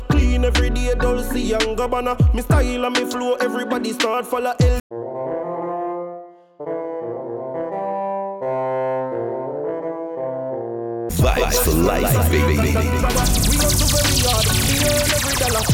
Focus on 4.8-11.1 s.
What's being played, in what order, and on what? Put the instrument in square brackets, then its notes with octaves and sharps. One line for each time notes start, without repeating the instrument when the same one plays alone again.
[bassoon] A#2
C3
C3
E3
F3
E3
F3
D3
E3
A#2
C3
A#2
C3
E3
G3
C3
A#2
C3
D3
E3
E3
C3
A#2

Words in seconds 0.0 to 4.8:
Clean every day, Dolce and Gabbana Me style and me flow, everybody start follow El